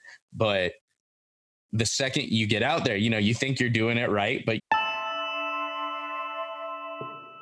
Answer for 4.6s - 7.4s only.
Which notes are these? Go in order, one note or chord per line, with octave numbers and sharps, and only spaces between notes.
D4 E5 A5 C6 E6 E7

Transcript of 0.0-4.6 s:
but the second you get out there, you know, you think you're doing it right, but